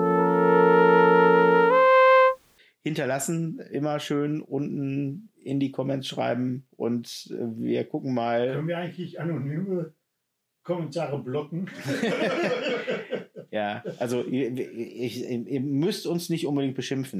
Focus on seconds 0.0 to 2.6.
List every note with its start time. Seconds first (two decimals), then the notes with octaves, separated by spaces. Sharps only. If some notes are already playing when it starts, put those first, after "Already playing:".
Already playing: F3 A#3 C#4 A4
0.18 A#4
1.71 C5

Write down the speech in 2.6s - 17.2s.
hinterlassen. Immer schön unten in die Comments schreiben und äh, wir gucken mal. Können wir eigentlich anonyme Kommentare blocken? Ja, also ihr, ich, ihr müsst uns nicht unbedingt beschimpfen.